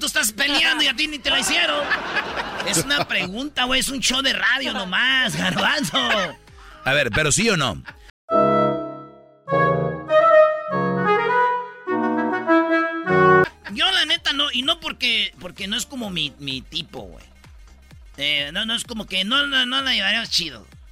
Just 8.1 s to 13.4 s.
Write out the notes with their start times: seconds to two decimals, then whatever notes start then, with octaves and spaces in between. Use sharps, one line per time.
8.30 C#2 C#3 G#3 D#4 E5
9.49 D#2 C#3 E3 C#5
10.09 D#5
10.19 E5
10.31 D#5
10.68 C#2 C#3 F#3 C#5
10.95 F#4
11.05 G#4
11.17 A#4
11.28 B4
11.87 B2 A#3 D#4 F#4
12.02 F#4
12.17 E4
12.32 F#4
12.47 E4
12.69 E4
13.06 F#2 D#3 F#3 F#4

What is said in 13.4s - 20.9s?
Yo, la neta, no. Y no porque, porque no es como mi, mi tipo, güey. Eh, no, no es como que no, no, no la llevaríamos chido.